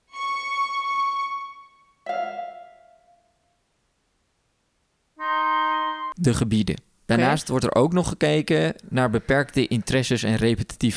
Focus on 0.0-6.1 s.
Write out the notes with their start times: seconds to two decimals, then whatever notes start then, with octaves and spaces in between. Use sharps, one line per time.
0.15 C#6
0.85 C#6
2.06 E5 F5
5.19 D#4 C6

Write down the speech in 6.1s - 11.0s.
de gebieden. Daarnaast wordt er ook nog gekeken naar beperkte interesses en repetitief